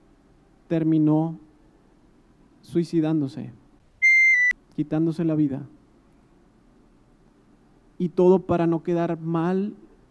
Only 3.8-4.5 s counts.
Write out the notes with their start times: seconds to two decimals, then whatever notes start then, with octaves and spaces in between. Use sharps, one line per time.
4.02 C7
4.34 B6